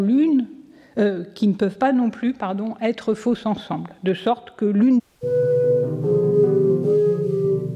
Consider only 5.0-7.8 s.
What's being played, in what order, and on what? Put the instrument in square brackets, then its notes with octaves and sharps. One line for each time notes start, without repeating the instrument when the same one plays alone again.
[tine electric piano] B2 D3 [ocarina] B4
[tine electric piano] D3
C3
B2 D3
C3 D#3
[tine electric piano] D3 F3 [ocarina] G#4
[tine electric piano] G3 B3
[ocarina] G#4
[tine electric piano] G3 B3 [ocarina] G4
[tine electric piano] F3 G#3
[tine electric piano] D#3 G3 [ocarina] G#4
[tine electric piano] D3 F3
[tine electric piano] C3 [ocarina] G4
[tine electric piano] B2 D3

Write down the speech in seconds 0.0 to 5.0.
l'une euh, qui ne peuvent pas non plus pardon, être fausses ensemble, de sorte que l'une